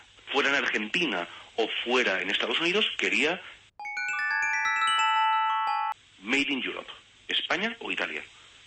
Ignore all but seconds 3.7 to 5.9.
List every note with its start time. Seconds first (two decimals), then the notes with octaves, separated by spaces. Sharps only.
3.79 G#5
3.85 C#7
3.97 F#6 D7
4.09 E7
4.13 D6
4.19 A6
4.31 A5 G#6
4.42 D7
4.47 A5
4.53 B6
4.65 E6 B6
4.76 E7
4.81 E6
4.87 F#7
4.98 A5 E7
5.16 A5
5.33 E6
5.50 C#6
5.67 G#5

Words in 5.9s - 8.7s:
Made in Europe, España o Italia.